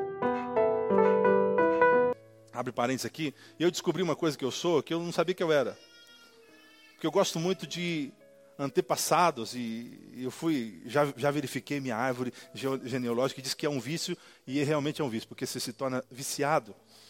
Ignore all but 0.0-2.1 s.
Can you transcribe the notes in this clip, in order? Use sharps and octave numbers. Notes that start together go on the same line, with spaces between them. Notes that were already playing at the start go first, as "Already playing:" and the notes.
Already playing: G4
B3 B4
A4 E5
G3 B4
A4
B4
G3 B4
E4 B4
B4
B3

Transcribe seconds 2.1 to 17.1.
abre parênteses aqui. Eu descobri uma coisa que eu sou que eu não sabia que eu era. Porque eu gosto muito de antepassados e eu fui já, já verifiquei minha árvore genealógica e diz que é um vício e realmente é um vício porque você se torna viciado